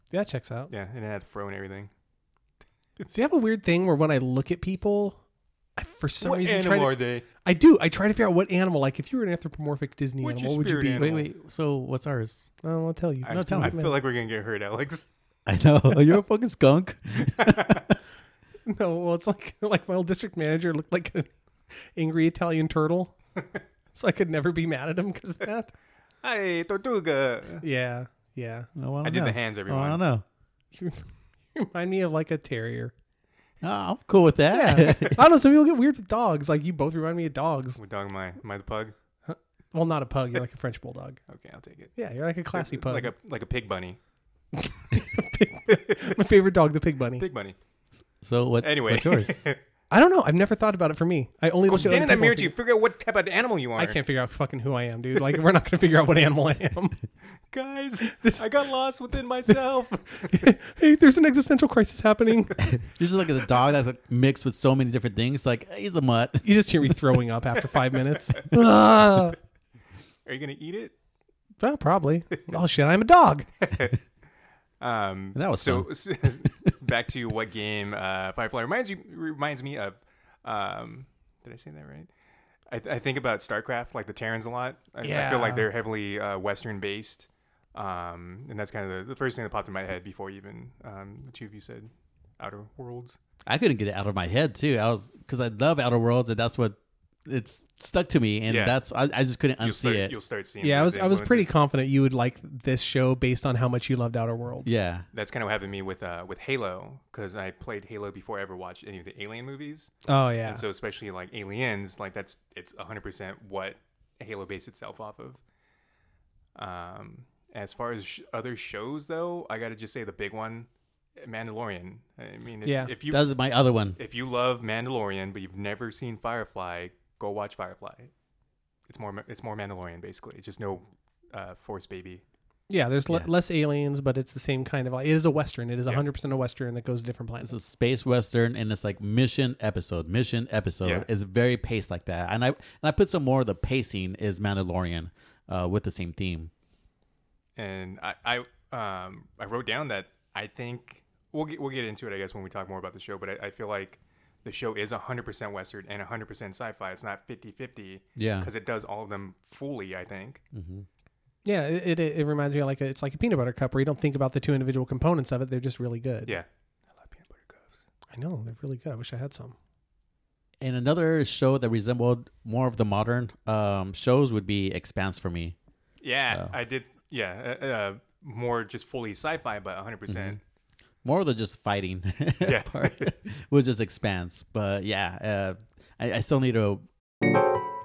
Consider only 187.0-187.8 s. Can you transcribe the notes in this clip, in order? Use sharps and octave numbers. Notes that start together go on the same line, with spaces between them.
A#2 D3 F#3 A#6 C#7
F#4 G#4 A4 C5 C#5 G5
B5